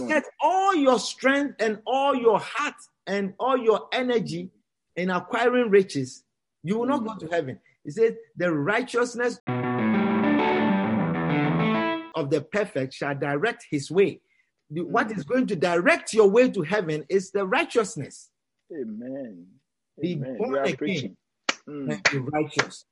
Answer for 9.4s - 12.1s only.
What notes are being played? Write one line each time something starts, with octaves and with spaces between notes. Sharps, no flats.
B2
B2
A2
G3
A2
D4
A2 F#4 A4
D4
G3
A2
E2
E2
D3
E2
A3
E4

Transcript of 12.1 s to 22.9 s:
of the perfect shall direct his way. The- What is going to direct your way to heaven is the righteousness. Amen. Be Amen. born again. preaching. Mm. and be righteous